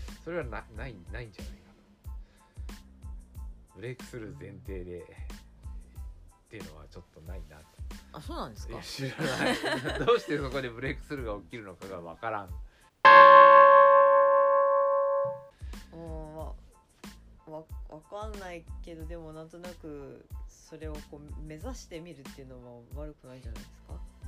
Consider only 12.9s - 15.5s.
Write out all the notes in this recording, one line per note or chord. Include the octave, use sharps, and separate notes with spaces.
C#5 A5 C6 C#6 G6 G#6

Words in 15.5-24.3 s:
うんわわわかんないけどでもなんとなくそれをこう目指してみるっていうのは悪くないんじゃないですか？